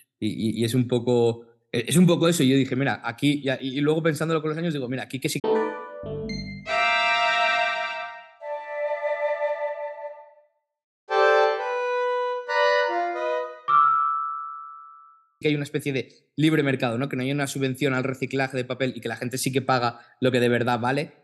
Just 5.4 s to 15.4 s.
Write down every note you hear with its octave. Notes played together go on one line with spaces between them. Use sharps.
A3 B3 D#4
B4 D5
G1 A3
G1 C7
E5 F5 G5 A#5 D6 E6
D5 E5 A5
G4 A4 C5 D5 G5 A5
B4
B4 D5 A#5 B5 F#6
F4
B4 D#5
D6 E6 F6